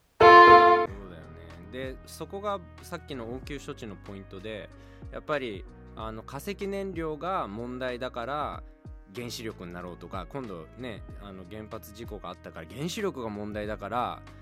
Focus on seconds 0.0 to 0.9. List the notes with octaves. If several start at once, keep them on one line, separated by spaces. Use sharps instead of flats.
F4 A4
A4